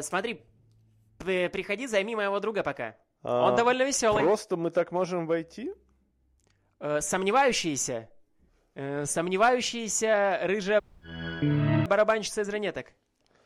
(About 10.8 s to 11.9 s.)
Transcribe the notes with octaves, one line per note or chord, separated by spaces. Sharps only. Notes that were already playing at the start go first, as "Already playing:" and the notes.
E2 F#6 G#6
A2 D3 D#4 E5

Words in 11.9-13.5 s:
барабанщица из ранеток.